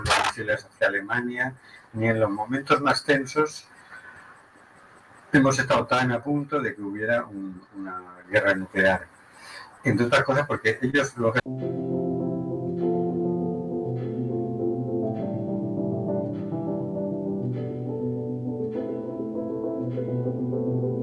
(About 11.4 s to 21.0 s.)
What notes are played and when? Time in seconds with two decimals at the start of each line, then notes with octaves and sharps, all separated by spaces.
11.46 C3
11.61 F3 C4 E4 G4
11.76 C3
11.90 F3 C4 E4 G4
12.06 C3
12.20 F3 C4 E4 G4
12.35 C3
12.50 F3 C4 E4 G4
12.65 F3
12.80 B3 F4 A4
12.95 F3
13.09 B3 F4 A4
13.25 F3
13.39 B3 F4 A4
13.54 F3
13.69 B3 F4 A4
13.84 B2
13.99 A3 C4 F4
14.13 B2
14.29 A3 C4 F4
14.43 B2
14.58 A3 C4 F4
14.72 B2
14.88 A3 C4 F4
15.02 A2
15.18 E3 G3 D4
15.33 A2
15.47 E3 G3 D4
15.62 A2
15.77 E3 G3 D4
15.92 A2
16.06 E3 G3 D4
16.22 E3
16.37 G3 D4
16.52 E3
16.67 G3 D4
16.80 E3
16.96 G3 D4
17.11 E3
17.25 G3 D4
17.40 B2
17.56 B3 D4 A4
17.70 B2
17.85 B3 D4 A4
18.00 B2
18.15 B3 D4 A4
18.29 B2
18.45 B3 D4 A4
18.59 A3
18.75 C4 E4 B4
18.89 A3
19.04 C4 E4 B4
19.19 A3
19.34 C4 E4 B4
19.49 A3
19.63 C4 E4 B4
19.79 B2
19.93 A3 C4 G4 B4
20.08 B2
20.23 A3 C4 G4 B4
20.38 B2
20.52 A3 C4 G4 B4
20.67 B2
20.83 A3 C4 G4 B4